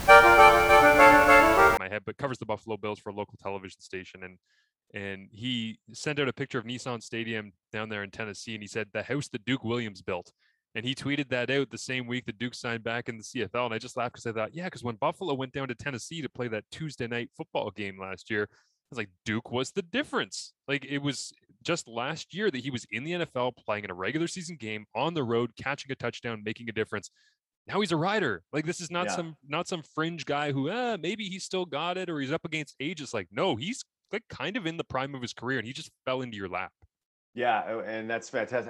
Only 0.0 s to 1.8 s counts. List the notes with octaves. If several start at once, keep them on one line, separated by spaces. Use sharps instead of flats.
A#4 D5 G5
F4
A4 D5 G5
F4
A4 D5 G5
D4
A4 C#5 F5 A5
D4
A4 C#5 F5 A5
E4
G4 A#4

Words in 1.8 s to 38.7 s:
my head, but covers the Buffalo Bills for a local television station, and and he sent out a picture of Nissan Stadium down there in Tennessee, and he said the house that Duke Williams built, and he tweeted that out the same week that Duke signed back in the CFL, and I just laughed because I thought, yeah, because when Buffalo went down to Tennessee to play that Tuesday night football game last year. I was like, Duke was the difference. Like it was just last year that he was in the NFL playing in a regular season game on the road, catching a touchdown, making a difference now he's a rider. Like this is not yeah. some not some fringe guy who eh, maybe he still got it or he's up against age. It's like no, he's like kind of in the prime of his career and he just fell into your lap. Yeah, oh, and that's fantastic.